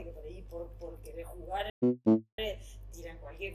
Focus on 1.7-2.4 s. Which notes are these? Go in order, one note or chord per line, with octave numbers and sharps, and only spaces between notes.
B2
A2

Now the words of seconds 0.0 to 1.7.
que por ahí, por, por querer jugar,